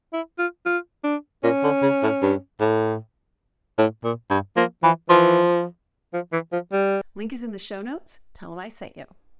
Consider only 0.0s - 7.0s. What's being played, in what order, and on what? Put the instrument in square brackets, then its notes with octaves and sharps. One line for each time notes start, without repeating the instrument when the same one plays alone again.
[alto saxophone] E4
F4
F4
D4
[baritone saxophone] A#2 [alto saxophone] C#4
[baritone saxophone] D3
C#3
A2
G2
A2
A2
A#2
G2
[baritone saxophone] F3 [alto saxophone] A#3
[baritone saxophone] E3 [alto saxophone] F3
[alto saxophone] E3 [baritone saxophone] F3
[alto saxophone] F3
E3
F3
G3